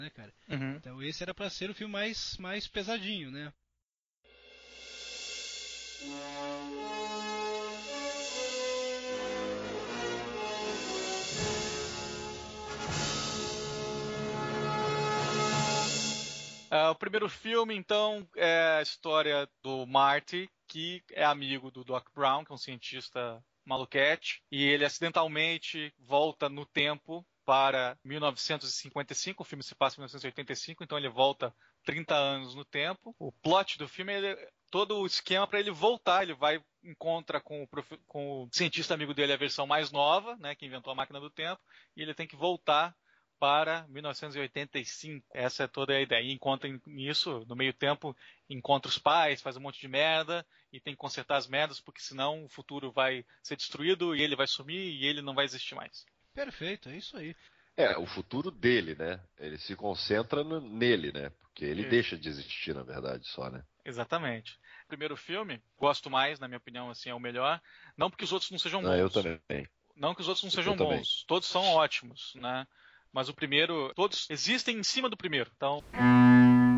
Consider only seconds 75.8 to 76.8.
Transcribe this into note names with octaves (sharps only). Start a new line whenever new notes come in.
B2 B3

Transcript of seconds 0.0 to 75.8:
né, cara? Uhum. Então esse era para ser o filme mais mais pesadinho, né? Uh, o primeiro filme, então, é a história do Marty, que é amigo do Doc Brown, que é um cientista maluquete, e ele acidentalmente volta no tempo para 1955, o filme se passa em 1985, então ele volta 30 anos no tempo. O plot do filme é todo o esquema para ele voltar, ele vai encontra com o, com o, cientista amigo dele a versão mais nova, né, que inventou a máquina do tempo, e ele tem que voltar para 1985. Essa é toda a ideia. E encontra nisso, no meio tempo, encontra os pais, faz um monte de merda e tem que consertar as merdas, porque senão o futuro vai ser destruído e ele vai sumir e ele não vai existir mais. Perfeito, é isso aí. É, o futuro dele, né? Ele se concentra no, nele, né? Porque ele isso. deixa de existir, na verdade, só, né? Exatamente. Primeiro filme, gosto mais, na minha opinião, assim, é o melhor. Não porque os outros não sejam bons. Ah, eu também. Não que os outros não sejam bons. Todos são ótimos, né? Mas o primeiro, todos existem em cima do primeiro. Então,